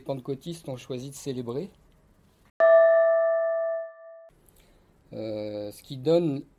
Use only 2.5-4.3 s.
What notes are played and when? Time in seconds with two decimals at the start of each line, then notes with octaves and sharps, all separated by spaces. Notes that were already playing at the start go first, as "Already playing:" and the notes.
2.60 E5 D6 A6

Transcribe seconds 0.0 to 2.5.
pentecôtistes ont choisi de célébrer.